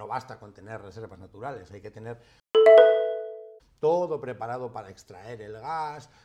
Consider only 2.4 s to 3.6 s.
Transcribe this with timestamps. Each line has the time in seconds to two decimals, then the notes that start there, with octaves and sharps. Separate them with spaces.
2.55 A4
2.66 E5
2.78 B4